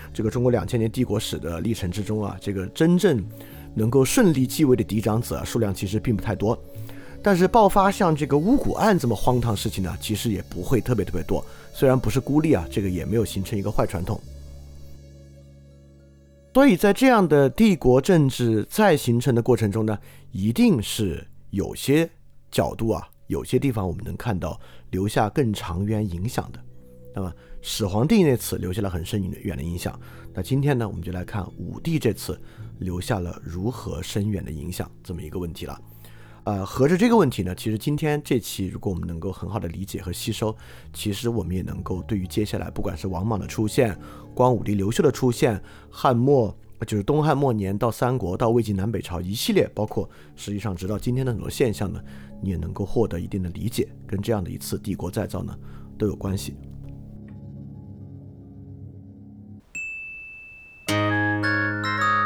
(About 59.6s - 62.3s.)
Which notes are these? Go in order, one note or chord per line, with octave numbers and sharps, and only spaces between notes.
E7
G#2 D#5
G#5
C#5 F6 F#6 A6
C5 E6 A#6
C#5 D#6 A#6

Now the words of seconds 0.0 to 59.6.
这个中国两千年帝国史的历程之中啊，这个真正能够顺利继位的嫡长子啊，数量其实并不太多。但是爆发像这个巫蛊案这么荒唐事情呢，其实也不会特别特别多。虽然不是孤立啊，这个也没有形成一个坏传统。所以在这样的帝国政治再形成的过程中呢，一定是有些。角度啊，有些地方我们能看到留下更长远影响的。那么始皇帝那次留下了很深远的影响。那今天呢，我们就来看武帝这次留下了如何深远的影响这么一个问题了。呃，合着这个问题呢，其实今天这期如果我们能够很好的理解和吸收，其实我们也能够对于接下来不管是王莽的出现、光武帝刘秀的出现、汉末。就是东汉末年到三国到魏晋南北朝一系列，包括实际上直到今天的很多现象呢，你也能够获得一定的理解，跟这样的一次帝国再造呢都有关系。